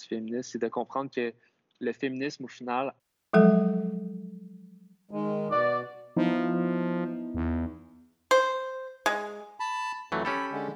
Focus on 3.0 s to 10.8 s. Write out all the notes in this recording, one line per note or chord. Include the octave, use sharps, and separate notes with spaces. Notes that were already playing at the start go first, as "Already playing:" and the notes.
F3 F#3 G#3 A4 E5
D#3 G#3
B2 F#4 D5
F3 B3 D#4 E4
E2
C5
G#3
A5 B5
F2 E3 F#3 A3
C#4 G4 A4 B5
D3 G#3